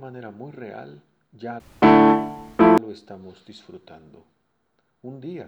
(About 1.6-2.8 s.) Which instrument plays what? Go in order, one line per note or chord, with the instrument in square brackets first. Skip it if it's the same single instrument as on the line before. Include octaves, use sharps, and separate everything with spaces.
[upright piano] D3 A3 E4
F3 A3 E4